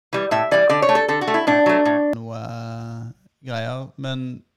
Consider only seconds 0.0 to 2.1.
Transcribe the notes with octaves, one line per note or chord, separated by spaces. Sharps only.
E3 G3
A2 E5
E3 G3 D5
D3 D5
C#5
A3
A4
D3 A4
F#4
A3
E4
A2 D4
F#3 A3
A2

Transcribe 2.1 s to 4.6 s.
noe eh, greier. Men